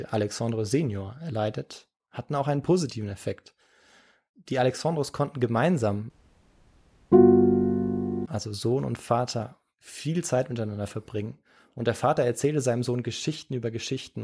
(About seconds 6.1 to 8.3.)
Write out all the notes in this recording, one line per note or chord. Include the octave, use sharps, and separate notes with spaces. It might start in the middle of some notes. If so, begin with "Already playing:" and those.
G1 F4 F#4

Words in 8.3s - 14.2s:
also Sohn und Vater, viel Zeit miteinander verbringen. Und der Vater erzählte seinem Sohn Geschichten über Geschichten